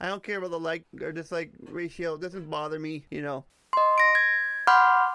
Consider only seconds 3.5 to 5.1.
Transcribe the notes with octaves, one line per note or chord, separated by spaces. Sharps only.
D#5 C6
A#6 D7
G#6
F#5 B5 C6 D6 F6 G6